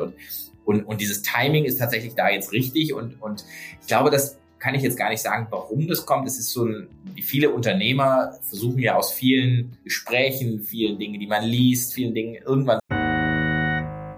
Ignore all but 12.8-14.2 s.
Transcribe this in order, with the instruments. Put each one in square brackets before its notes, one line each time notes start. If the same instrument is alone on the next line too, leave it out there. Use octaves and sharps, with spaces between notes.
[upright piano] G#1 [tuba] D#2 [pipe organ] F#5 A#6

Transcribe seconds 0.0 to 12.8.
Und, und, und dieses Timing ist tatsächlich da jetzt richtig. Und, und ich glaube, das kann ich jetzt gar nicht sagen, warum das kommt. Es ist so ein, viele Unternehmer versuchen ja aus vielen Gesprächen, vielen Dingen, die man liest, vielen Dingen irgendwann